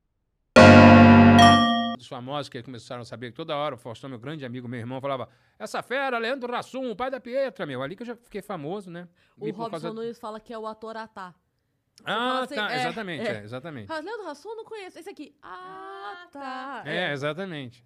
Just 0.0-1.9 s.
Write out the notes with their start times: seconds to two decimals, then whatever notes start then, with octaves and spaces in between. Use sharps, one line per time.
0.56 G1 G2 A#3 C5
1.39 F5 D6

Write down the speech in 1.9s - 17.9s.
dos famosos, que eles começaram a saber que toda hora o Faustão, meu grande amigo, meu irmão, falava: Essa fera, Leandro Rassum, o pai da Pietra, meu. Ali que eu já fiquei famoso, né? O E Robson causa- Nunes fala que é o ator Atá. Ah, fala assim, tá, é, exatamente, é. é, exatamente. Ah, Leandro Rassum, não conheço. Esse aqui. Ah, tá. É, exatamente.